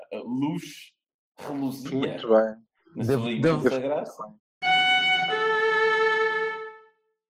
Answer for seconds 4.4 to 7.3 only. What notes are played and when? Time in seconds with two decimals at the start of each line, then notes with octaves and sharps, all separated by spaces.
4.64 F#5
5.30 A4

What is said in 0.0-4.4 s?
a luz, reluzia muito bem. Devo- devo-.